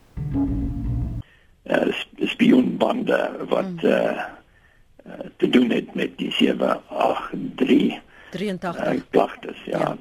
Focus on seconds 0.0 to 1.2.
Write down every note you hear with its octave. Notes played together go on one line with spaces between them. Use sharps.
D3
D#1 C#4
A#1 E4
A#3
A#1 G#3
E3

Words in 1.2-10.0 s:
uh, spionbande wat mm. uh, te doen het met die 783 83 uh, klagtes ja, ja.